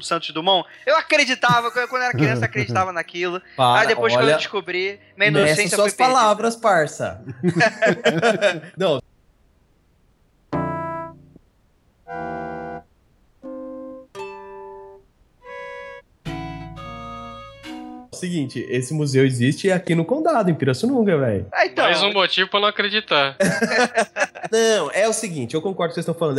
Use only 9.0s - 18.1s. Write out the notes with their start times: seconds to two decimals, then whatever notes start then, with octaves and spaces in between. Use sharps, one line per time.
10.53 F2 D3 E4
12.09 D#2 E3 B4 F5 G5
13.43 C4 D#4 C5
14.15 G3 A5
15.43 B4 C#5
16.26 A1 D3 E3 C#4 E4 F#5
16.77 A#3 C#5 D#6
17.64 B3 D#4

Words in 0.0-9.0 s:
do Santos Dumont? Eu acreditava, quando eu era criança, eu acreditava naquilo. Para, Aí depois quando eu olha, descobri, minha inocência suas foi perdida. palavras, parça. não,